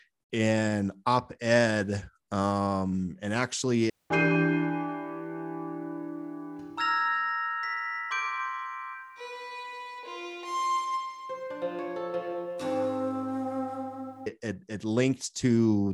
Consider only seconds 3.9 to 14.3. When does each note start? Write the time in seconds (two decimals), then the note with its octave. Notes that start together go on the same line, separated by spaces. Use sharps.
4.10 E3 D4 G4 G6 C7 D#7
6.77 A#5 E6 F6 G#6 A#6 F7
7.63 B6
8.11 C6 D6 G6 D7
9.17 B4
10.04 F4
10.44 C6
11.29 C5
11.50 D4
11.62 F3
11.79 C#5
11.96 A4
12.14 F3
12.59 G#2 C4 D4 C#5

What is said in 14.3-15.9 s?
it, it, it linked to